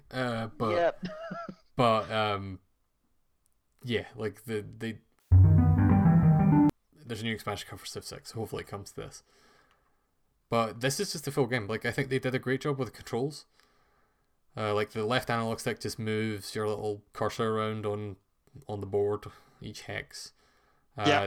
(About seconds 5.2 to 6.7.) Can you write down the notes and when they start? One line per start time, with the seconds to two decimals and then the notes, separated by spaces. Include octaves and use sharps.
5.32 F#2
5.44 D#3
5.58 B3
5.78 G2
5.91 G3
6.05 E3
6.23 D#3
6.39 G3
6.52 D4